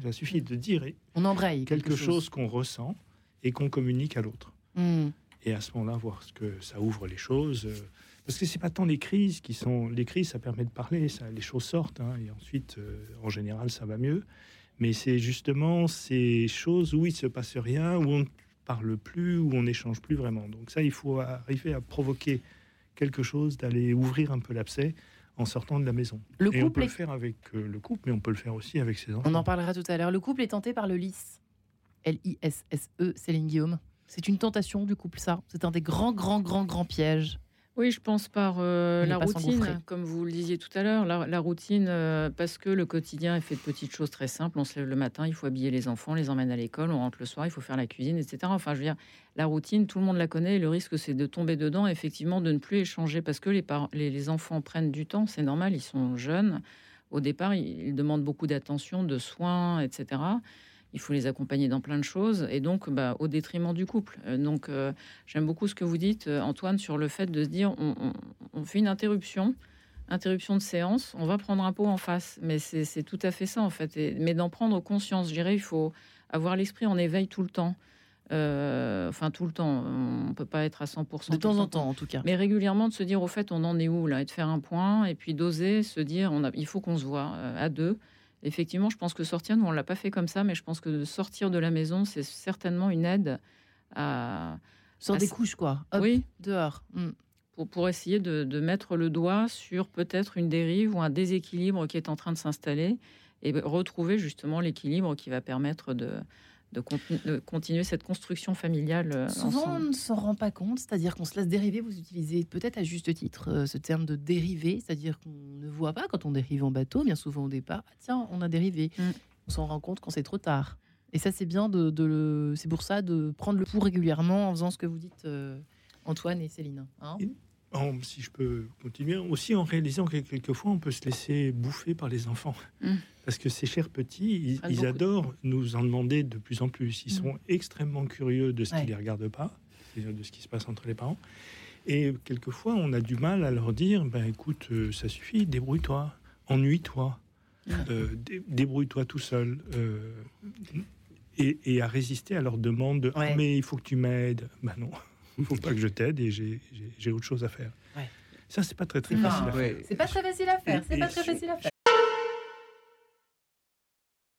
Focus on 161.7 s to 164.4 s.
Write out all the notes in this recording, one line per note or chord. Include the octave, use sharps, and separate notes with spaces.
A4 A#4 C6 E6 F#6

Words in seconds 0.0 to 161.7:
Ça suffit de dire On embraye quelque chose qu'on ressent et qu'on communique à l'autre. Hmm. Et à ce moment-là, voir ce que ça ouvre les choses. euh, parce que c'est pas tant les crises qui sont. Les crises, ça permet de parler, ça, les choses sortent, hein, et ensuite, euh, en général, ça va mieux. Mais c'est justement ces choses où il se passe rien, où on ne parle plus, où on n'échange plus vraiment. Donc ça, il faut arriver à provoquer quelque chose, d'aller ouvrir un peu l'abcès en sortant de la maison. Le et on peut est- le faire avec euh, le couple, mais on peut le faire aussi avec ses enfants. On en parlera tout à l'heure. Le couple est tenté par le lys. L-I-S-S-E, Céline Guillaume. C'est une tentation du couple, ça. C'est un des grands, grands, grands, grands pièges. Oui, je pense par euh, On la routine, comme vous le disiez tout à l'heure, la, la routine, euh, parce que le quotidien est fait de petites choses très simples. On se lève le matin, il faut habiller les enfants, les emmène à l'école, on rentre le soir, il faut faire la cuisine, etc. Enfin, je veux dire, la routine, tout le monde la connaît, et le risque, c'est de tomber dedans, effectivement, de ne plus échanger, parce que les, les, les enfants prennent du temps, c'est normal, ils sont jeunes. Au départ, ils, ils demandent beaucoup d'attention, de soins, etc. Il faut les accompagner dans plein de choses, et donc bah, au détriment du couple. Euh, donc, euh, j'aime beaucoup ce que vous dites, euh, Antoine, sur le fait de se dire, on, on- on fait une interruption, interruption de séance, on va prendre un pot en face. Mais c'est tout à fait ça, en fait. Et- mais d'en prendre conscience, je dirais, il faut avoir l'esprit en éveil tout le temps. Euh, enfin, tout le temps. On peut pas être à 100%. De temps en temps, en tout cas. mais régulièrement de se dire au fait on en est où là et de faire un point et puis d'oser se dire on a, il faut qu'on se voit à deux. Effectivement, je pense que sortir, nous on l'a pas fait comme ça, mais je pense que sortir de la maison, c'est certainement une aide à Sur des couches, quoi. Hop, oui dehors. Hmm. pour, pour essayer de, de mettre le doigt sur peut-être une dérive ou un déséquilibre qui est en train de s'installer et retrouver justement l'équilibre qui va permettre de, de, conti- de continuer cette construction familiale euh, Souvent, on ne s'en rend pas compte, c'est-à-dire qu'on se laisse dériver. Vous utilisez peut-être à juste titre euh, ce terme de dériver, c'est-à-dire qu'on ne voit pas quand on dérive en bateau, bien souvent au départ. Ah, tiens, on a dérivé. Mm. On s'en rend compte quand c'est trop tard. Et ça, c'est bien de, de le. C'est pour ça de prendre le pouls régulièrement en faisant ce que vous dites, euh, Antoine et Céline. hein. En- si je peux continuer, aussi en réalisant que quelquefois on peut se laisser bouffer par les enfants. Mm. Parce que ces chers petits, ils, adorent nous en demander de plus en plus. Ils Mm. sont extrêmement curieux de ce Ouais. qui les regarde pas, c'est-à-dire de ce qui se passe entre les parents. Et quelquefois, on a du mal à leur dire ben, écoute, euh, ça suffit, débrouille-toi, ennuie-toi, Mm. euh, dé- débrouille-toi tout seul. euh, et, et à résister à leur demande de Ouais. Ah, mais il faut que tu m'aides. Ben non, faut pas que je t'aide et j'ai- autre chose à faire. Ouais. Ça, c'est pas très très Non. facile à faire. C'est pas très facile à faire. C'est pas très sur- facile à faire.